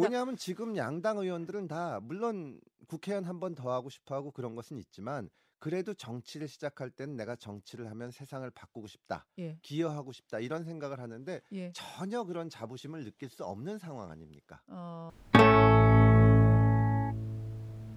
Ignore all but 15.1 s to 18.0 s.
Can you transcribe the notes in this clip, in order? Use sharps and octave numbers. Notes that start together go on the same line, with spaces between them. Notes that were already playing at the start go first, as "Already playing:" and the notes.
A1 A2 A3 C#4 A4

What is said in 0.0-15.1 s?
왜냐하면 지금 양당 의원들은 다 물론 국회의원 한 번 더 하고 싶어 하고 그런 것은 있지만 그래도 정치를 시작할 때는 내가 정치를 하면 세상을 바꾸고 싶다. 예. 기여하고 싶다. 이런 생각을 하는데 예. 전혀 그런 자부심을 느낄 수 없는 상황 아닙니까? 어.